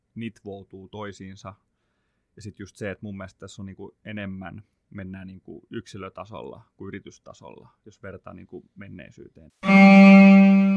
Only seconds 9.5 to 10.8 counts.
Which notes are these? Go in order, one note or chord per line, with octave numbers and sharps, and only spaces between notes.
G3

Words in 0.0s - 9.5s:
nitvoutuu toisiinsa. Ja sitten just se, että mun mielestä tässä on niin kuin enemmän mennään niin kuin yksilötasolla kuin yritystasolla, jos vertaa niin kuin menneisyyteen.